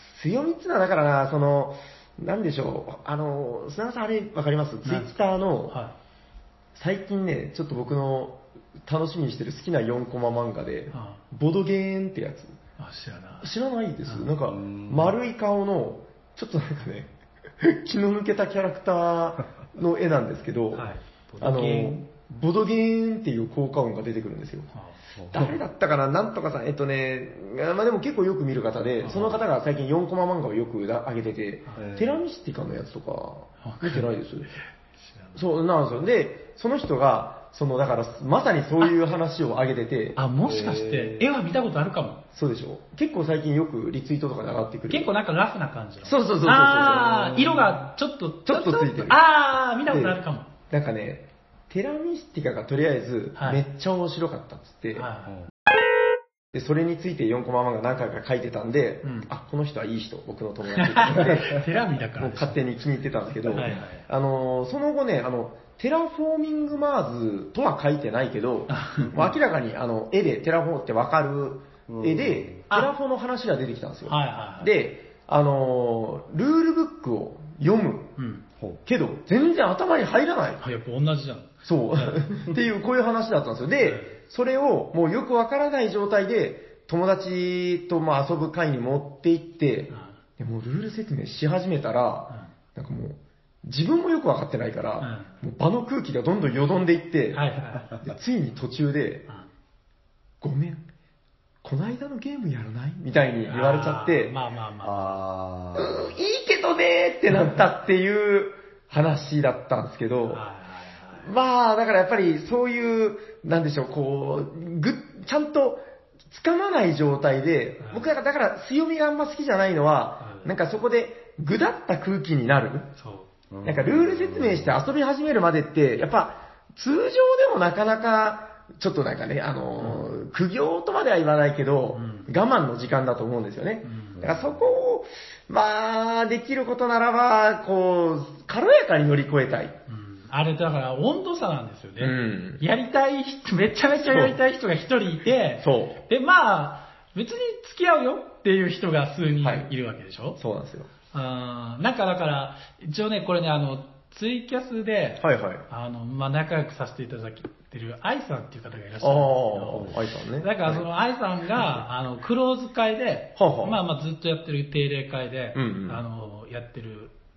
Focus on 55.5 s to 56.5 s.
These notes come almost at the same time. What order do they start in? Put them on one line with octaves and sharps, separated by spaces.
G#5 C5 A4 A#5 B4